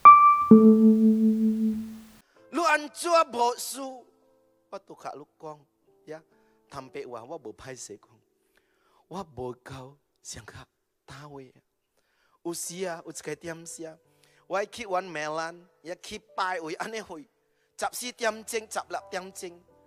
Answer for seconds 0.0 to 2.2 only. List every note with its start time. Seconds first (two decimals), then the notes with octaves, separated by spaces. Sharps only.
0.05 D6
0.51 A3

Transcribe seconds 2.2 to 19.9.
你安怎无事？我都甲你讲呀，坦白话我无歹势讲，我无够想甲大卫。有时啊，有一个点是啊，我去玩梅兰，也去拜位安尼会。cap si tiam ceng, cap lap tiam ceng.